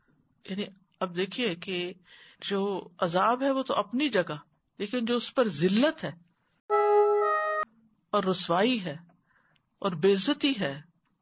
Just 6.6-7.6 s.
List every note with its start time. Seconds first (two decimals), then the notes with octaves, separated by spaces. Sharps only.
6.70 G#4 E5
7.22 D#5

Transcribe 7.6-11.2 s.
اور رسوائی ہے اور بےزتی ہے،